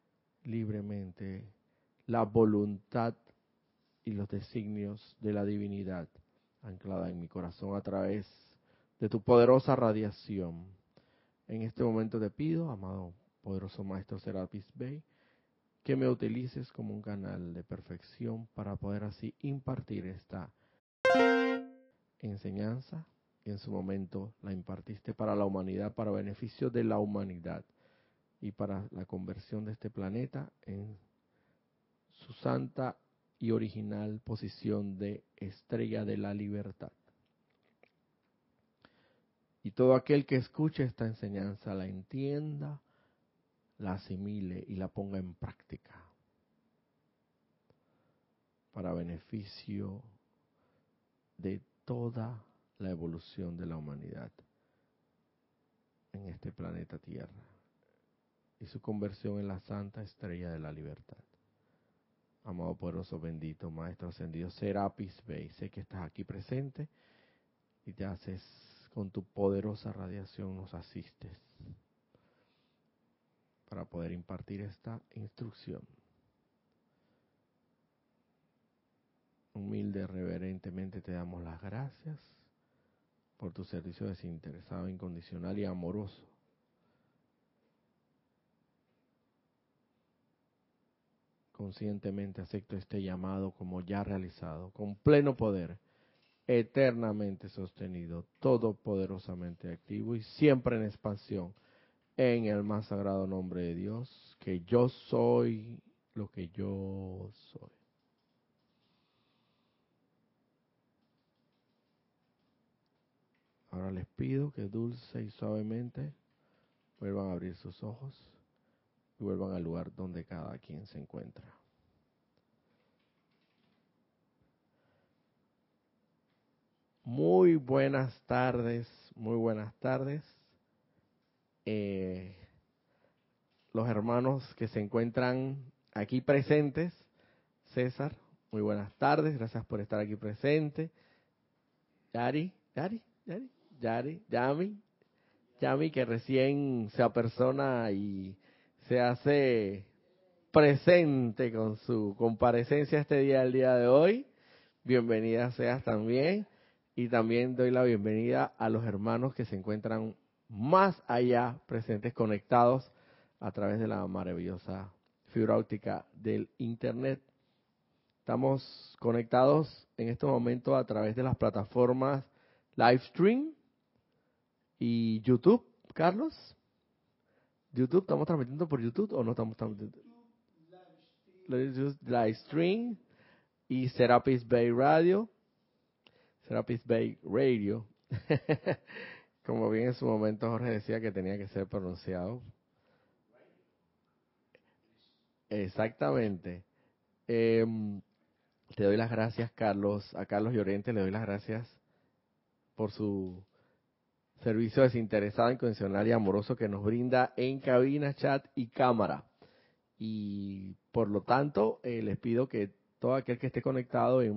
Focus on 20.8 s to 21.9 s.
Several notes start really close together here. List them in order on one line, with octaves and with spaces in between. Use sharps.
C5 F5 C4 A#4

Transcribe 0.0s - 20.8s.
libremente la voluntad y los designios de la divinidad anclada en mi corazón a través de tu poderosa radiación. En este momento te pido, amado poderoso Maestro Serapis Bey, que me utilices como un canal de perfección para poder así impartir esta